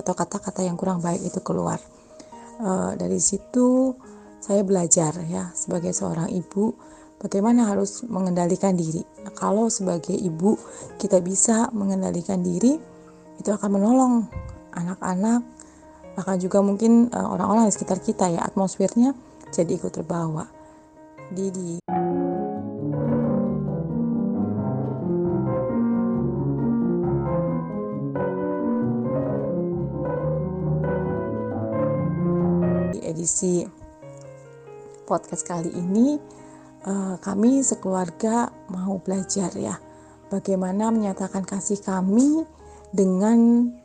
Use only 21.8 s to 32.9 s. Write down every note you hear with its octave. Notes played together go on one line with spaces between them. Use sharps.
F3 F#5 G#5
C#4
G#3
A2
D3
B4 C#5
A#3
B4 C#5
G3 C5
D2
E3 B4
A#3
G3
G#2
C3
A3
F3
C2
B2 C5
A#3
F#3
C#2
C#3
A#3
F3
C#2
E3 C5
B3
G#3
C#3
F#3 B4
D4
A#3
B2
C#3 C5
C#5 D#5
G#3 B4 C#5
C5
F3
C#2
D#3 C5
B4
D#2 C5
F#3
D#2
F#3 B4
A2
A3
A2
D3 C5
F2
F3
F2
B2 C#5 D#5